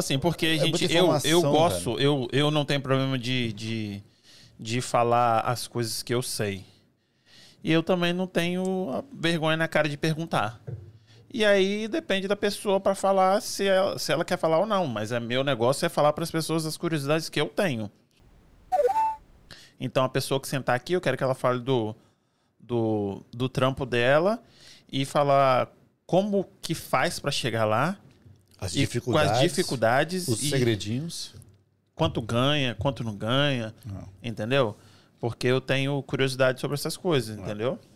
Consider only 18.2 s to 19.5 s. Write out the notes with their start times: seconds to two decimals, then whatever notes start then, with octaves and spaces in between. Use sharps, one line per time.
18.72 F#5
18.78 D5
18.83 B4
18.88 G5
18.94 A5